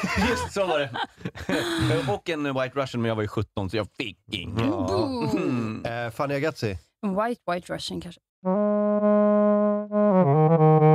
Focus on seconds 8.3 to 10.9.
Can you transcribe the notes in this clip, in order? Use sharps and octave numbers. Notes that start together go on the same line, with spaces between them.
F#3
G#3
G#3
G#3
F#3
C#3
D#3
E3
D#3
D#3